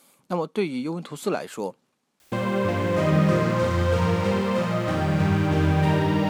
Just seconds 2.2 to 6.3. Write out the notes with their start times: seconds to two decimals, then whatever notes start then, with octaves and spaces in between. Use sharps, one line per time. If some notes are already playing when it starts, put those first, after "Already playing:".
2.32 A#2 G3 C5
2.64 G2 F3
2.96 F2 D#3 G3 D#5
3.29 A#2 F3 C5
3.59 F2 F3 C5
3.92 G2 F3 A#4
4.24 A#2 G3 C5
4.55 A#2 F3 D#5
4.87 F2 D#3 G3 G5
5.19 G2 D#3 G3
5.51 F2 D#3 G3
5.83 G2 D#3 G3 A#5